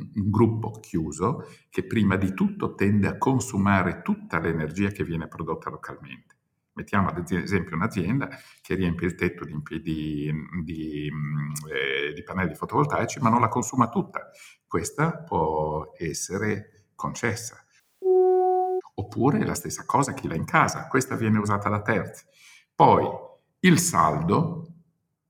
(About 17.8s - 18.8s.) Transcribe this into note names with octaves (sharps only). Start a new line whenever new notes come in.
F#4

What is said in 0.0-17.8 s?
un, gruppo chiuso che prima di tutto tende a consumare tutta l'energia che viene prodotta localmente. Mettiamo ad esempio un'azienda che riempie il tetto di, di, di, eh, di pannelli fotovoltaici ma non la consuma tutta. Questa può essere concessa.